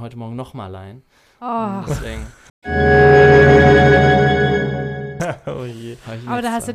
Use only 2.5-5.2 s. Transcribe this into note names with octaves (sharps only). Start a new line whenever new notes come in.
D#2 C#3 G3 G#3 F#5 G#6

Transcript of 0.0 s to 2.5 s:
heute Morgen nochmal leihen. oh, Deswegen